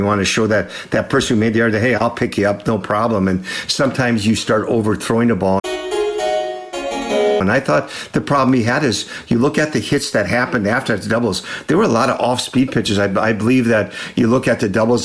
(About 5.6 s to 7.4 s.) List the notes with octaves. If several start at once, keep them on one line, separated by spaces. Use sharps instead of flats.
D#4 F#4
F4 G#4
D#4 F#4
C#4 F4
A#3 C#4
C#4
G#3 B3